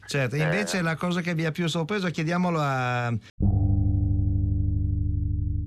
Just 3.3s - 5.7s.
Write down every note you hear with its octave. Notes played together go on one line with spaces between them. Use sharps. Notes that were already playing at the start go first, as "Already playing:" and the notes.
D1 G2